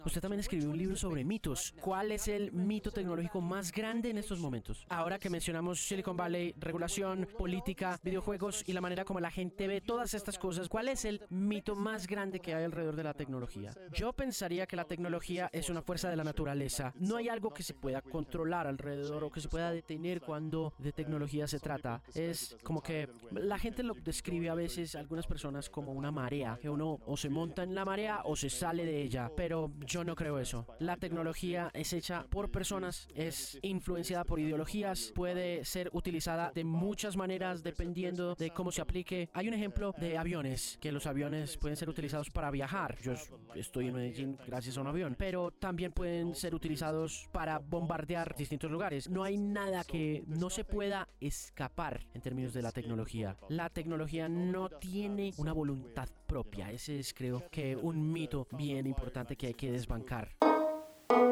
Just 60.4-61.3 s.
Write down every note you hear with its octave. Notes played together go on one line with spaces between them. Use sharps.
D#4
B3